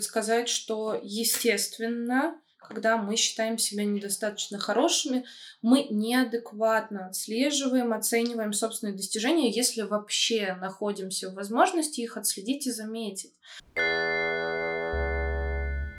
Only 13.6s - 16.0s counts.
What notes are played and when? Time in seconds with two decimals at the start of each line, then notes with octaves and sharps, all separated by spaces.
13.77 E2 F#6 A6 C7
14.93 C#2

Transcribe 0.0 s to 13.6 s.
сказать, что, естественно, когда мы считаем себя недостаточно хорошими, мы неадекватно отслеживаем, оцениваем собственные достижения, если вообще находимся в возможности их отследить и заметить.